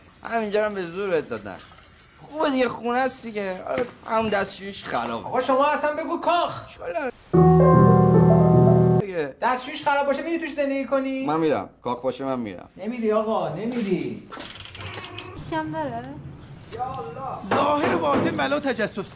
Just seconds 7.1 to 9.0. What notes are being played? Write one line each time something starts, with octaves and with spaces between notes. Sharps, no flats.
E2 F#4
C5
B2 G3
A#4
E2 A4
E5
D#5
B2 G3
E5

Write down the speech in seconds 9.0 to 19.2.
دیگه دستشویش خراب باشه میری توش زندگی کنی من میرم کاک باشه من میرم نمیری آقا نمیری کم داره ظاهر و باطن بلا تجسس.